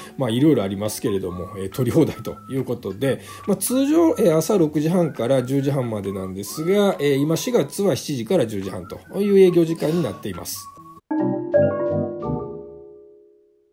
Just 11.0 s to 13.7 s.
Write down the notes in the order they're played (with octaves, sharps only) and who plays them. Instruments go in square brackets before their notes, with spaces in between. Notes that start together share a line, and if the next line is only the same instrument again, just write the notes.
[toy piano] D#4
[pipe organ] C3 G3 C4 [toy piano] F4
[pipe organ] G2 D3 G#3 C4 [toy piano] D5
[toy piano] B4
G4
F4
[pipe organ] G2 D#3 G#3 B3
[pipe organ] D2 C3 D#3 B3 D4 [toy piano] G#4
[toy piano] G#4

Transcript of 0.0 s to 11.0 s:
まあ、いろいろありますけれども、え取り放題ということで、まあ、通常、え朝6時半から10時半までなんですが、え今4月は7時から10時半という営業時間になっています。